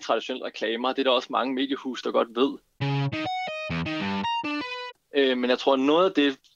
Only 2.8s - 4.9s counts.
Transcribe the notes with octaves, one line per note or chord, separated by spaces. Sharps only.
C#3
D#3
F#5
D#5
E2
D#3
G2
A#5
D4
B4